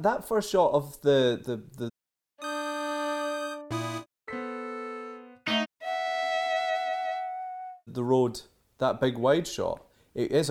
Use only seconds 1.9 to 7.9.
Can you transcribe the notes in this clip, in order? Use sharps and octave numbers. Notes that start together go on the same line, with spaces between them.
D4 D#6 G6
A#2 E4 D#6
B3 A4 C5 B6
A3 D#4 D#5 E5 F#5
E5 F#5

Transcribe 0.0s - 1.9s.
that first shot of the, the, the,